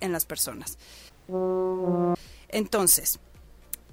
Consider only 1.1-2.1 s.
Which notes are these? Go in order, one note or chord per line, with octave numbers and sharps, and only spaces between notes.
F#3
F3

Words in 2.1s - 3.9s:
Entonces,